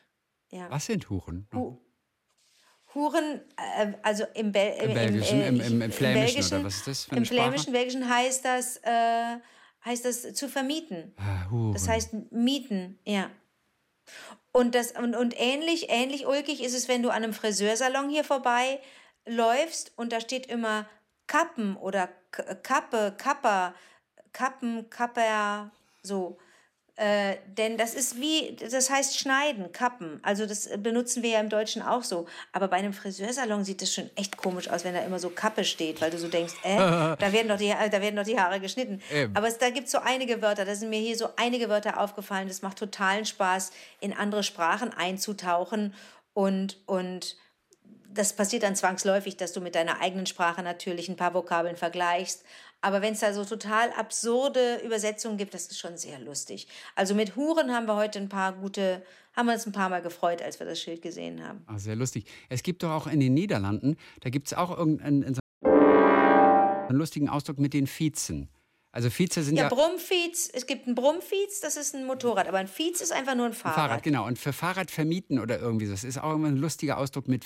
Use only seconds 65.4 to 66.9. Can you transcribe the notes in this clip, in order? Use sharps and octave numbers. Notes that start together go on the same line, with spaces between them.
C#2 A2 G3 D4 A4 C5